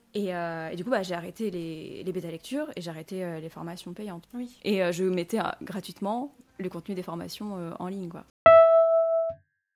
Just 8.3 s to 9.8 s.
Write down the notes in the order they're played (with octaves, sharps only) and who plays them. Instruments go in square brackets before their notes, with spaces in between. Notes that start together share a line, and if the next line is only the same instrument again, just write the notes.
[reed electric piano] E5